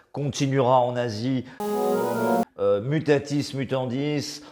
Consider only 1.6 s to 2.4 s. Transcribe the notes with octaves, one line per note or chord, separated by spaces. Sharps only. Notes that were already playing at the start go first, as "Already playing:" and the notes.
Already playing: G#3 G#4
F#3 B3
A#2 A#4
B4
F#3 A3 A#3 A#4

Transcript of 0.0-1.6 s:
continuera en Asie,